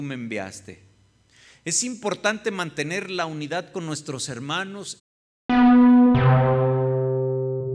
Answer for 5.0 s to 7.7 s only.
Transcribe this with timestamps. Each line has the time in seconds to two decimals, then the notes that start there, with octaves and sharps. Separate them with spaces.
5.49 B3
6.15 C3